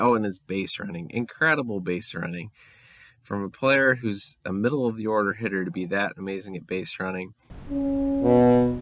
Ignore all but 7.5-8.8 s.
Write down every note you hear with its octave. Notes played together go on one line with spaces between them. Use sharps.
C#4
B2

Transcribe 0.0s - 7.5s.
Oh, and his base running, incredible base running. From a player who's a middle of the order hitter to be that amazing at base running